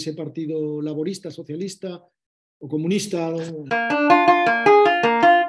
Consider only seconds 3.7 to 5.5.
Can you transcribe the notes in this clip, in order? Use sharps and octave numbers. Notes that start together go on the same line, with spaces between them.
A#3
D4
F4
F4
A#3
G#4
F4
A#3
F4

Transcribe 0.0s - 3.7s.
ese partido laborista, socialista o comunista,